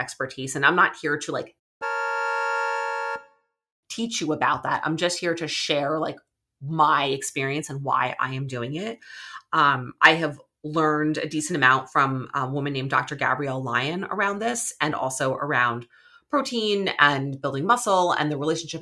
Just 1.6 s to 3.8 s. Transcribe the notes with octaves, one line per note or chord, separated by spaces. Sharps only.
A#4 C#5 A5 F6